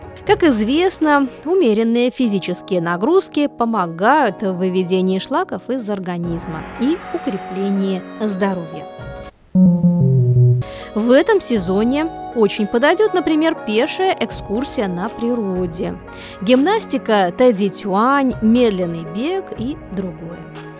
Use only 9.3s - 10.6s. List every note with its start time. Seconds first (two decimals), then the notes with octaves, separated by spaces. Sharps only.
9.55 F#3
9.66 F3
9.83 F3
10.01 C3
10.18 B2
10.36 B2